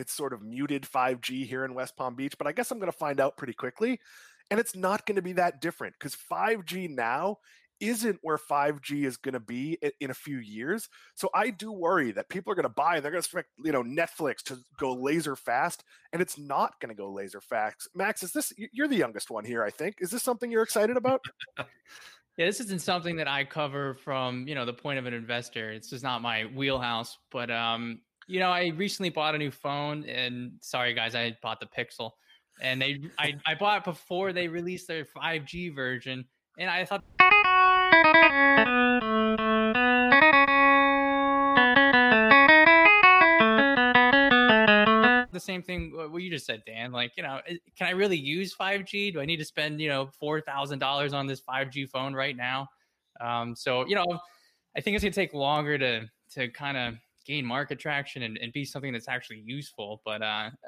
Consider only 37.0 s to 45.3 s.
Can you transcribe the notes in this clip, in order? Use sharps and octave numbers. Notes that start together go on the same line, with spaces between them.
F#4
G#4
F#4
E4
D#4
E4
D#4
C#4
A3
B3
A3
A3
B3
C#4
D#4
C#4
C#4
B3
C#4
B3
A3
C#4
D#4
E4
G#4
F#4
E4
A3
C#4
B3
B3
C#4
B3
A3
G#3
A3
B3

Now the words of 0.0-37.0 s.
its sort of muted 5G here in West Palm Beach, but I guess I'm going to find out pretty quickly. And it's not going to be that different because 5G now isn't where 5G is going to be in a few years. So I do worry that people are going to buy and they're going to expect, you know, Netflix to go laser fast and it's not going to go laser fast. Max, is this you're the youngest one here, I think. Is this something you're excited about? Yeah, this isn't something that I cover from, you know, the point of an investor. It's just not my wheelhouse, but um, you know, I recently bought a new phone and sorry guys, I bought the Pixel and they I, I bought it before they released their 5G version and I thought